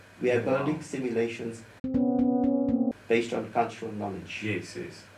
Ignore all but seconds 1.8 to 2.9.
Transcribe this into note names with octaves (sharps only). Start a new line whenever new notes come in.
C4
B3 C#4
B3 C#4
B3 C#4
A#3 C4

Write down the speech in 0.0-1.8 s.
We are Wow. building simulations